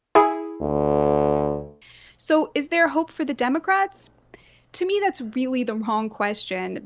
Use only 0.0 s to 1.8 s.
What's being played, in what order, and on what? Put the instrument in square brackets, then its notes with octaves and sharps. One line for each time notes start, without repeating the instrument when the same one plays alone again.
[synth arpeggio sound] E4 G#4
[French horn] D2